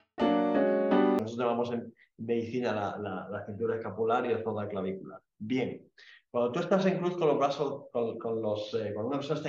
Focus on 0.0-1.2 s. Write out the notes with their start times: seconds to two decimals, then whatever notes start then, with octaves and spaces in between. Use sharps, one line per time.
0.18 F#3 A#3 D4 F#4
0.54 G#3 C#4 F#4
0.91 G3 B3 D4 F#4